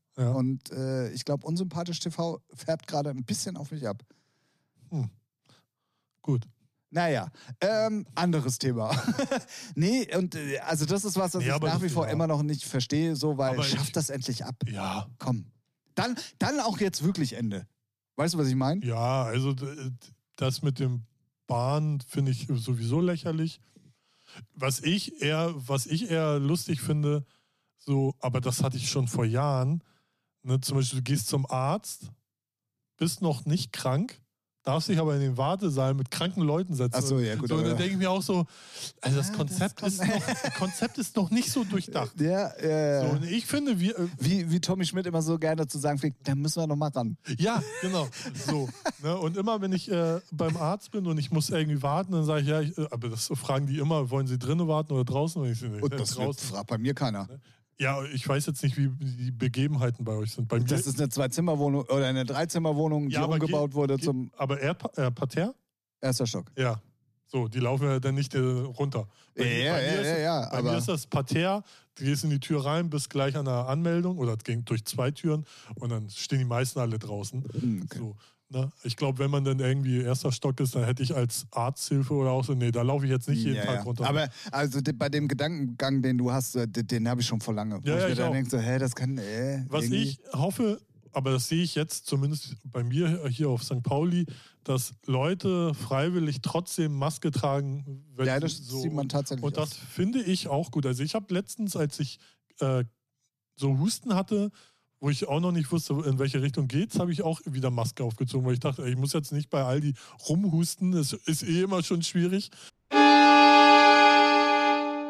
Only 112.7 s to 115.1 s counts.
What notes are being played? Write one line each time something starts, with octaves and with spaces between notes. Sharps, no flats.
D4 G#4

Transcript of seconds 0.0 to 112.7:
Ja. Und äh, ich glaube, Unsympathisch TV färbt gerade ein bisschen auf mich ab. Gut. Naja, ähm, anderes Thema. nee, und äh, also das ist was, was Nee, ich nach wie vor ja. immer noch nicht verstehe, so, weil Aber schafft ich- das endlich ab. Ja, Komm. Dann, dann auch jetzt wirklich Ende. Weißt du, was ich meine? ja, also das mit dem Bahn finde ich sowieso lächerlich. Was ich eher, was ich eher lustig finde, so, aber das hatte ich schon vor Jahren. Ne, zum Beispiel, du gehst zum Arzt, bist noch nicht krank, darfst dich aber in den Wartesaal mit kranken Leuten setzen. Ach so, ja, gut, So, und dann denke ich mir auch so, also das Ja, Konzept, das ist noch, Konzept ist noch nicht so durchdacht. Ja, äh, So, und ich finde, wir, äh, wie, wie Tommy Schmidt immer so gerne zu sagen pflegt, da müssen wir noch mal ran. Ja, genau. So. Ne? Und immer, wenn ich äh, beim Arzt bin und ich muss irgendwie warten, dann sage ich, ja, ich, äh, aber das fragen die immer, wollen sie drinnen warten oder draußen? Und ich so, nee, Und das draußen. fragt bei mir keiner. Ja, ich weiß jetzt nicht, wie die Begebenheiten bei euch sind. Bei mir, Das ist eine Zwei-Zimmer-Wohnung oder eine Dreizimmer-Wohnung, die ja, umgebaut ge- wurde ge- zum Aber er, äh, Parterre? erster Stock. Ja. So, die laufen ja dann nicht äh, runter. Bei, Ja, bei ja, mir ist, ja, ja, Bei aber- mir ist das Parterre, du gehst in die Tür rein, bist gleich an der Anmeldung oder ging durch zwei Türen und dann stehen die meisten alle draußen. Hm, okay. So, ne? Ich glaube, wenn man dann irgendwie erster Stock ist, dann hätte ich als Arzthilfe oder auch so, nee, da laufe ich jetzt nicht jeden Ja, Tag ja. runter. Aber also bei dem Gedankengang, den du hast, äh, den, den habe ich schon vor lange. Wo Ja, ich ja, ich dann denke, so, hä, das kann, äh, Was irgendwie- ich hoffe, aber das sehe ich jetzt zumindest bei mir hier auf St. Pauli, dass Leute freiwillig trotzdem Maske tragen. wenn Ja, das sieht man tatsächlich Und das aus. finde ich auch gut. Also ich habe letztens, als ich äh, so Husten hatte, wo ich auch noch nicht wusste, in welche Richtung geht's, habe ich auch wieder Maske aufgezogen, weil ich dachte, ich muss jetzt nicht bei Aldi rumhusten, das ist eh immer schon schwierig.